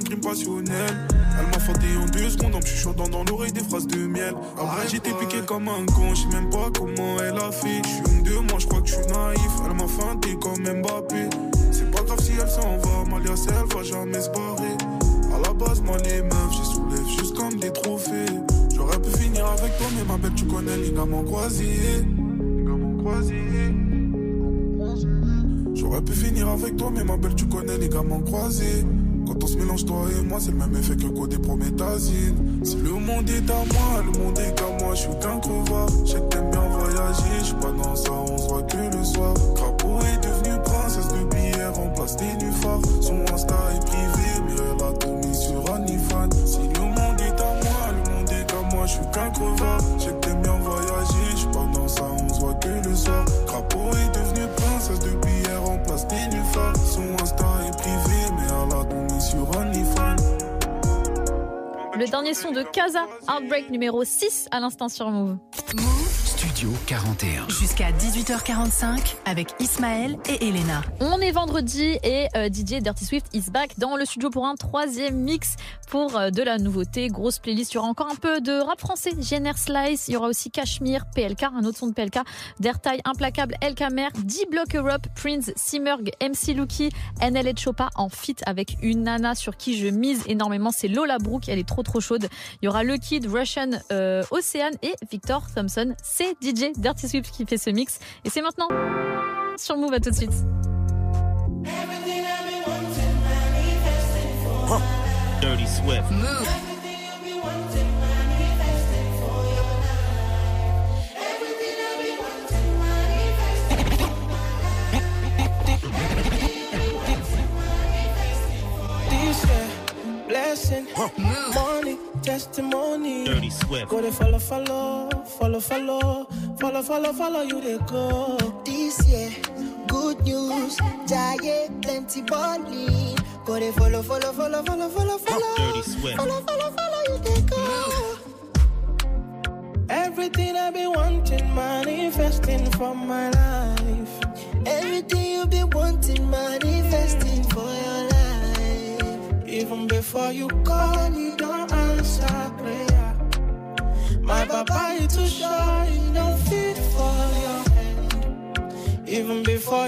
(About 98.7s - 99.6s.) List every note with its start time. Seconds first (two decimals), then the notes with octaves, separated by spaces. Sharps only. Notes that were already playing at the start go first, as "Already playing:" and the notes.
Already playing: D2 C3 F3 C4 G4